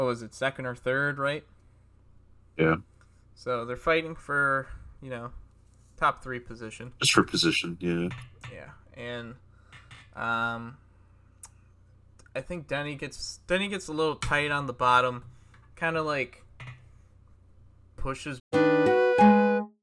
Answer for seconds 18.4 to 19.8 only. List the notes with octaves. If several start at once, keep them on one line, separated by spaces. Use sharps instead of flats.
D#3 D4 B4
F#4
G#3 G#5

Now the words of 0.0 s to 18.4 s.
was it, second or third, right? Yeah. So they're fighting for, you know, top three position. Just for position, yeah. Yeah, and um, I think Denny gets Denny gets a little tight on the bottom, kind of like pushes